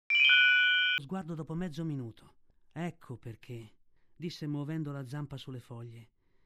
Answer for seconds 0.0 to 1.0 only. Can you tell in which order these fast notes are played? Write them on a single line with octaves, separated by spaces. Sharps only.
D7 F#7 D#7 G7 F#6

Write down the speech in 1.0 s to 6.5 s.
sguardo dopo mezzo minuto. Ecco perché, disse muovendo la zampa sulle foglie.